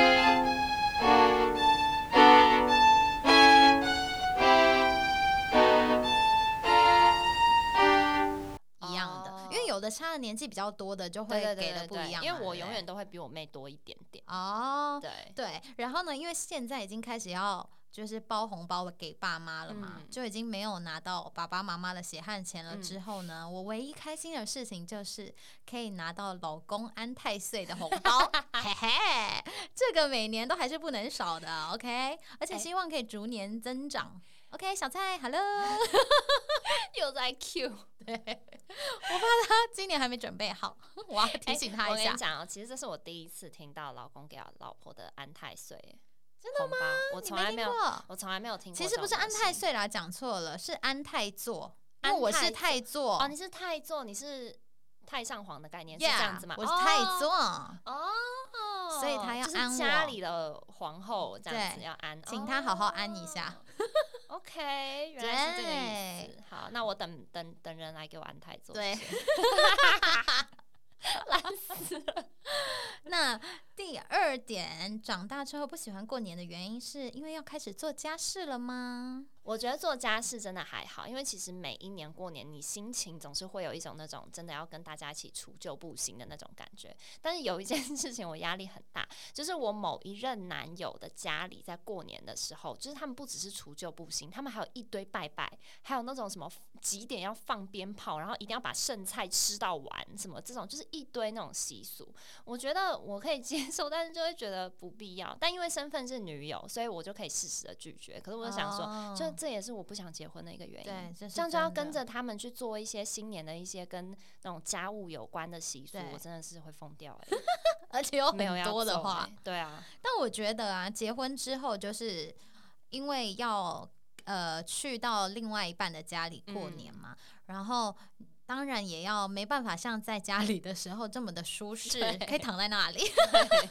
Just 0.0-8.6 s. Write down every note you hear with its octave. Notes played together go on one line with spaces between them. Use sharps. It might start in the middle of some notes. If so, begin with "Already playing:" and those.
Already playing: C4 F4 G#4
A5
G#5
A#3 D4 F#4 A4
A5
B3 D4 F#4 A4 A#5
A5
C#4 E4 A4 G#5
F#5
C4 E4 G4 G5
B3 D#4 F#4 A4
A5
D4 F4 A4 A#5
D4 G4